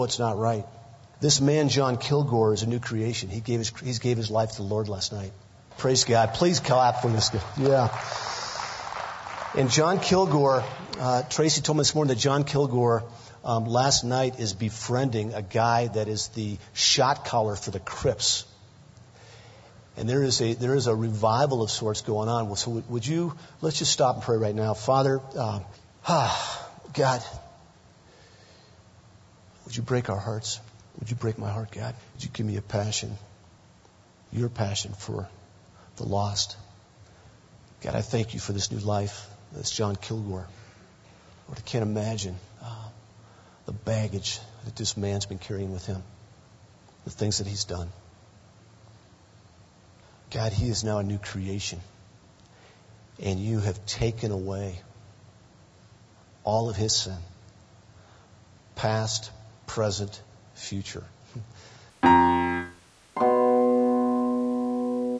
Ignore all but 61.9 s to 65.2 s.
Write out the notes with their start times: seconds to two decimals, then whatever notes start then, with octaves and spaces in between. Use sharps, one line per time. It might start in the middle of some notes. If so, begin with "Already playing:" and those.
62.03 F2 A#5
63.16 B2 C6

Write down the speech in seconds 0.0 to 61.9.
it's not right. This man, John Kilgore, is a new creation. He gave his, he gave his life to the Lord last night. Praise God. Please clap for this guy. Yeah. And John Kilgore uh, Tracy told me this morning that John Kilgore um, last night is befriending a guy that is the shot caller for the Crips. And there is a there is a revival of sorts going on. So would, would you let's just stop and pray right now, Father. Uh, ah, God, would you break our hearts? Would you break my heart, God? Would you give me a passion, your passion for the lost? God, I thank you for this new life. That's John Kilgore. Lord, I can't imagine uh, the baggage that this man's been carrying with him, the things that he's done. God, he is now a new creation. And you have taken away all of his sin past, present, future.